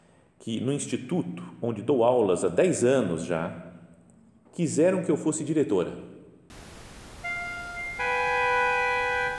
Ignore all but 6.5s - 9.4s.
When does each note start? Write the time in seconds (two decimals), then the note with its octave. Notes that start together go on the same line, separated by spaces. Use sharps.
7.24 F5
7.99 B4 G5 G#5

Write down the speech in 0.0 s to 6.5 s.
que no instituto, onde dou aulas há 10 anos já, quiseram que eu fosse diretora.